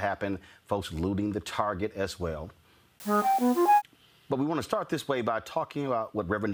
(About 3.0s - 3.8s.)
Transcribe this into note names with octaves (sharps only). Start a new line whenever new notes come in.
G#3
G5
B3
F4
G#5